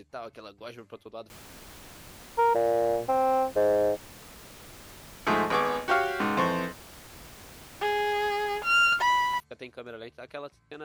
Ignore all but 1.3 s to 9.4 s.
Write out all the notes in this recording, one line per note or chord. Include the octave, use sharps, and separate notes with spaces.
A#4
A#2
C4
G#2
G#2 F3 A3 G#4
G#1 B3 G#4 C#6 D6
F#4 G4 C#5 F5
C#2 G#2
F2 E3 C5 C#6
G#4
F6
B5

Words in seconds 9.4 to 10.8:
fica até em câmera lenta. Aquela cena